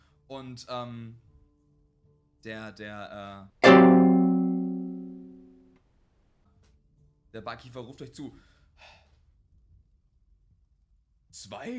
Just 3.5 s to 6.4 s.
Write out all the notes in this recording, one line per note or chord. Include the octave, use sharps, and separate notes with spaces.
F#3 C4 G4 C5 D5 F5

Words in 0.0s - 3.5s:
Und ähm, der, der,